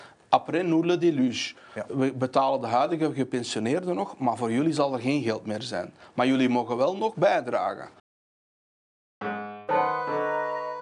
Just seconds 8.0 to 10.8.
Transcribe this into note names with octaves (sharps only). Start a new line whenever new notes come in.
G#2
D#3 B4 C5 F#5 A5 C6 D#6
D3 D#5 A#5 C#6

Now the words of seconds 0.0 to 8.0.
après nous le déluge. Ja. We betalen de huidige gepensioneerden nog, maar voor jullie zal er geen geld meer zijn. Maar jullie mogen wel nog bijdragen.